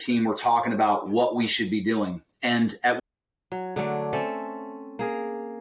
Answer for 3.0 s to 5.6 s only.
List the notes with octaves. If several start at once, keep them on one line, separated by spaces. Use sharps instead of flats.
F#3
D3 F#3 A3 D4
C4 C#4 A4 E5
A#3 G#4 A#4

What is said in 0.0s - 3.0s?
team we're talking about what we should be doing. And at